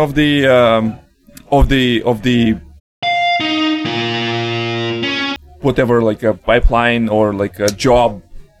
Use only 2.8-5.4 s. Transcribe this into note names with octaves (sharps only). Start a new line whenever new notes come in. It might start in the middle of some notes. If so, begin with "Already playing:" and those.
F5
D#4
A#3 F4
C#4